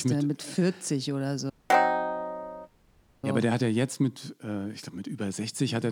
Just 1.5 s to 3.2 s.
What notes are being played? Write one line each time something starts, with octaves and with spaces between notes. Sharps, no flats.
F#3 C4 D#4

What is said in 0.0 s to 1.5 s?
mit, mit 40 oder so.